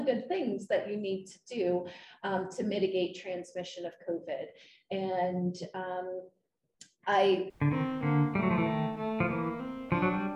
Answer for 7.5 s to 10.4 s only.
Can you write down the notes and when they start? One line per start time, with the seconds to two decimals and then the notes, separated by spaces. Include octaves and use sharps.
7.61 D3
7.71 D#3 C4
8.02 D3 A#3
8.35 G3 A3
8.43 F#3
8.51 F3
8.58 E3
8.66 D#3
8.97 A3
9.20 F3
9.29 E3 A#3
9.60 C4
9.92 F3 D4
10.02 F#3
10.13 G3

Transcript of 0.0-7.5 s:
good things that you need to do um, to mitigate transmission of COVID. And um, I,